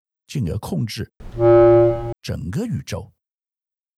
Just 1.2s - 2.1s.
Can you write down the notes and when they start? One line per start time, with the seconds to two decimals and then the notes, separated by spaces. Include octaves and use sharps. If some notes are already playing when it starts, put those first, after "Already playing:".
1.34 A#2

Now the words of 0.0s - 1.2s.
进而控制。